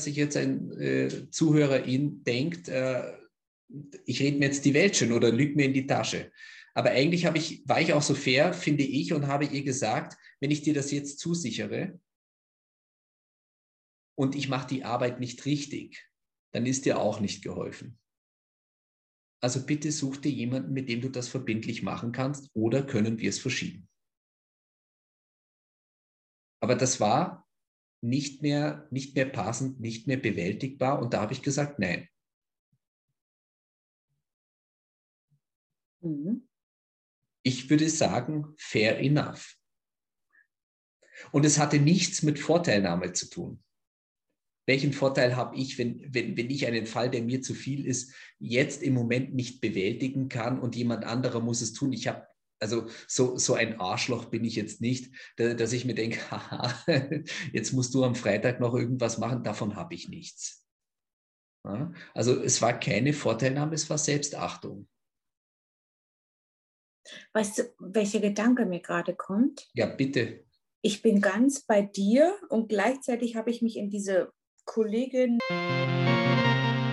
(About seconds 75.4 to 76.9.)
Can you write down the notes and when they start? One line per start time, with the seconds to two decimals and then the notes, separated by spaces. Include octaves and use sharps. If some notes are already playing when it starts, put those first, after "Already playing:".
Already playing: C5
75.50 F3
75.69 C3
75.88 F3
76.06 A#3 C#5
76.25 C3
76.37 C5
76.44 C3 A#4
76.64 A#3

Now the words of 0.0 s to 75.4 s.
sich jetzt ein äh, Zuhörerin denkt, äh, ich rede mir jetzt die Welt schön oder lüge mir in die Tasche. Aber eigentlich ich, war ich auch so fair, finde ich, und habe ihr gesagt, wenn ich dir das jetzt zusichere und ich mache die Arbeit nicht richtig, dann ist dir auch nicht geholfen. Also bitte such dir jemanden, mit dem du das verbindlich machen kannst oder können wir es verschieben. Aber das war nicht mehr, nicht mehr passend, nicht mehr bewältigbar und da habe ich gesagt, nein. Mhm ich würde sagen, fair enough. Und es hatte nichts mit Vorteilnahme zu tun. Welchen Vorteil habe ich, wenn, wenn, wenn ich einen Fall, der mir zu viel ist, jetzt im Moment nicht bewältigen kann und jemand anderer muss es tun? Ich habe also so, so ein Arschloch bin ich jetzt nicht, dass ich mir denke, haha, jetzt musst du am Freitag noch irgendwas machen, davon habe ich nichts. Ja? Also es war keine Vorteilnahme, es war Selbstachtung. Weißt du, welcher Gedanke mir gerade kommt? Ja, bitte. Ich bin ganz bei dir und gleichzeitig habe ich mich in diese Kollegin,